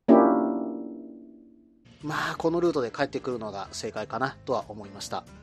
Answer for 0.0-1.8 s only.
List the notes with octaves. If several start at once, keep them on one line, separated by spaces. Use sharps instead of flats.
A#3 C#4 D4 E4 F4 G4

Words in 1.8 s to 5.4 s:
まあこのルートで帰ってくるのが正解かなとは思いました。